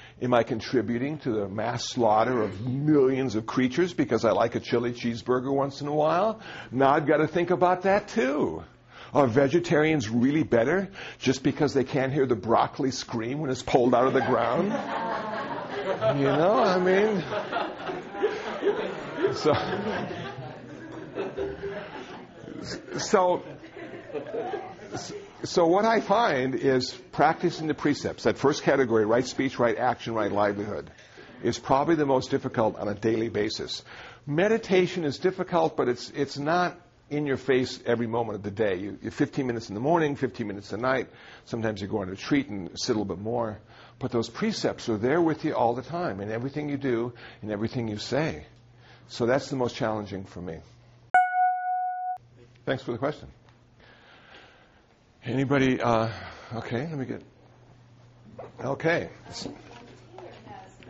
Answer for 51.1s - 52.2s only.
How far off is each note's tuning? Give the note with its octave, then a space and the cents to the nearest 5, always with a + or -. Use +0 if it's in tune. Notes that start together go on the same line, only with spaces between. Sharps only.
F#5 -15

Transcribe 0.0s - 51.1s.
Am I contributing to the mass slaughter of millions of creatures because I like a chili cheeseburger once in a while? Now I've got to think about that too. Are vegetarians really better just because they can't hear the broccoli scream when it's pulled out of the ground? You know, I mean. So, so so what I find is practicing the precepts, that first category, right speech, right action, right livelihood, is probably the most difficult on a daily basis. Meditation is difficult, but it's, it's not in your face every moment of the day. You, you're 15 minutes in the morning, 15 minutes at night. Sometimes you go on a retreat and sit a little bit more. But those precepts are there with you all the time in everything you do and everything you say. So that's the most challenging for me.